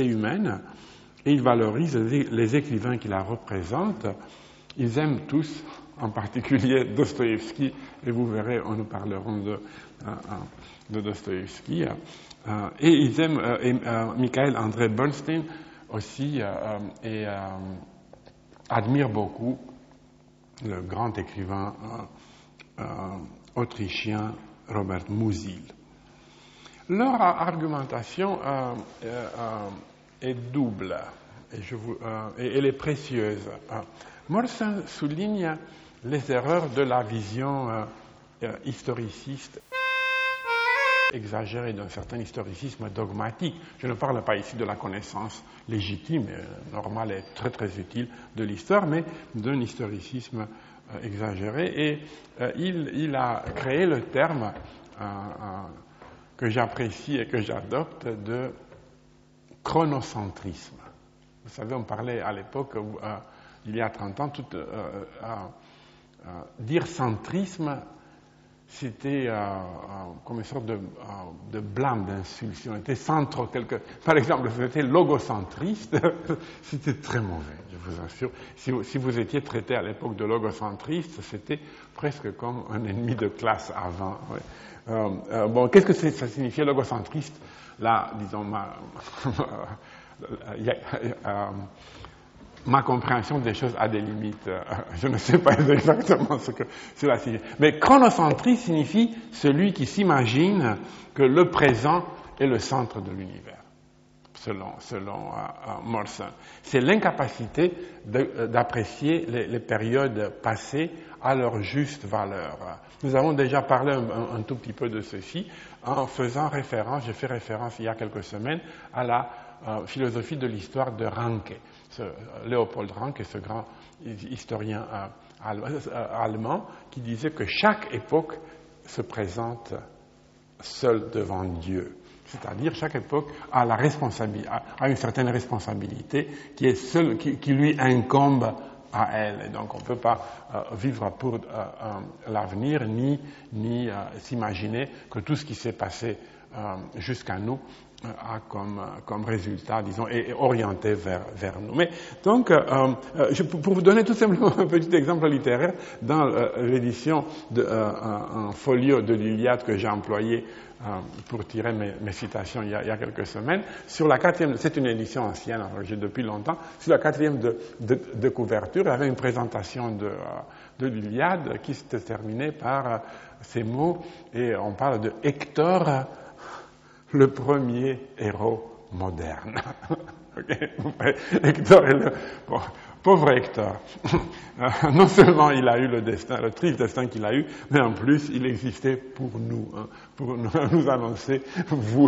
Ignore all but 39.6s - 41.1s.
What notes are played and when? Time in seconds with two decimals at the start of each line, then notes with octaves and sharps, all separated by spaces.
39.73 C5
40.47 A#4
40.66 B4
40.76 C#5
40.85 C5